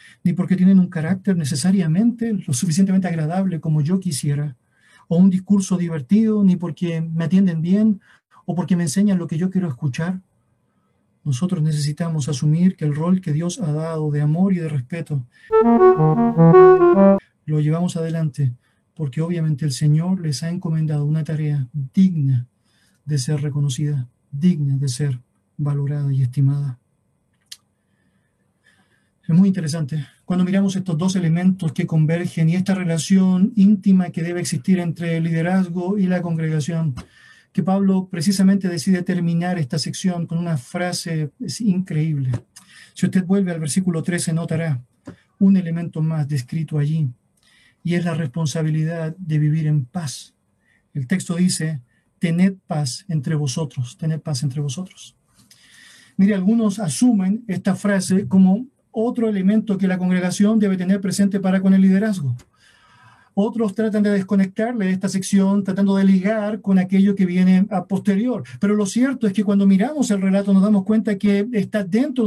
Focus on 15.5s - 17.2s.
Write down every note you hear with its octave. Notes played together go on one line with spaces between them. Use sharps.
A4
A#3
F#4
D#3
A#3
E3
F#4
F4
G3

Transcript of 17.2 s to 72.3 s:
lo llevamos adelante, porque obviamente el Señor les ha encomendado una tarea digna de ser reconocida, digna de ser valorada y estimada. Es muy interesante. Cuando miramos estos dos elementos que convergen y esta relación íntima que debe existir entre el liderazgo y la congregación, que Pablo precisamente decide terminar esta sección con una frase es increíble. Si usted vuelve al versículo 13, notará un elemento más descrito allí, y es la responsabilidad de vivir en paz. El texto dice, tened paz entre vosotros, tened paz entre vosotros. Mire, algunos asumen esta frase como otro elemento que la congregación debe tener presente para con el liderazgo. Otros tratan de desconectarle de esta sección, tratando de ligar con aquello que viene a posterior. Pero lo cierto es que cuando miramos el relato nos damos cuenta que está dentro